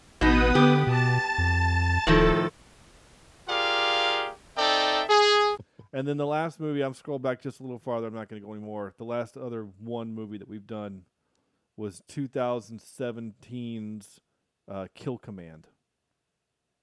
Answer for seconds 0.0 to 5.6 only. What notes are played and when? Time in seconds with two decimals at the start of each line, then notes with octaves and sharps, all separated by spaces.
0.21 A1 B2 B3 D#4 B4 D#6
0.55 D3 G4
0.87 B2 A5 A6
1.38 F2
2.07 D1 A2 D#3 F3 A4
3.49 F4 G4 G#4 A#4 D5 F5
4.58 C4 D#4 A4 D5 E5 G5
5.09 G#4